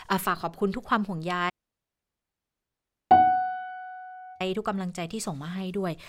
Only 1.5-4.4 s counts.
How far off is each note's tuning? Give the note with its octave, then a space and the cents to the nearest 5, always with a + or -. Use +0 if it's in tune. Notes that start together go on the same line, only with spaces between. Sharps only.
F#5 +0